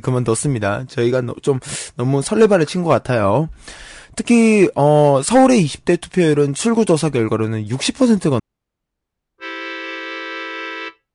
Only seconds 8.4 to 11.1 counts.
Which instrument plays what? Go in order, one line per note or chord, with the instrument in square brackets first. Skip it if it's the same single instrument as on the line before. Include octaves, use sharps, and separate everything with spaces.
[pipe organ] E4 G4 A4 C5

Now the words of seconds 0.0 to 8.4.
그만뒀습니다. 저희가 너, 좀 너무 설레발을 친것 같아요. 특히 어 서울의 20대 투표율은 출구조사 결과로는 60%가